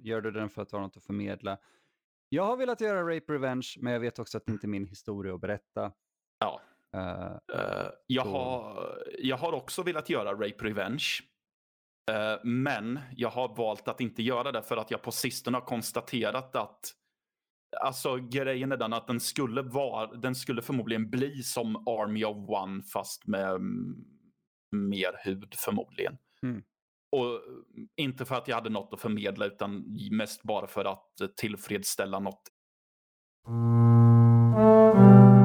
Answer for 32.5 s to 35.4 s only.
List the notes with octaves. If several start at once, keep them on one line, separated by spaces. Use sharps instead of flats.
A#2
A3
B2 G3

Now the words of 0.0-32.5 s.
Gör du den för att har något att förmedla. Jag har velat göra Rape Revenge, men jag vet också att det inte är min historia att berätta. Ja. Eh, Eh, jag, Så- har, jag har också velat göra Rape Revenge. Eh, men jag har valt att inte göra det för att jag på sistone har konstaterat att Alltså grejen är den att den skulle, vara, den skulle förmodligen bli som Army of One fast med mer hud förmodligen. Mm. Och inte för att jag hade något att förmedla utan mest bara för att tillfredsställa något